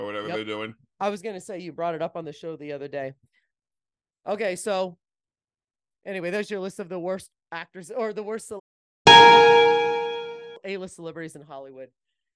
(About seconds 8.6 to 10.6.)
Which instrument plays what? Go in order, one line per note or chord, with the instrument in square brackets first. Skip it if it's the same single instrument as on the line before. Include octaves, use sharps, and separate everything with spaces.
[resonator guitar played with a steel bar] A#4 [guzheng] G#5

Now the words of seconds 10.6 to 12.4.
A-list celebrities in Hollywood.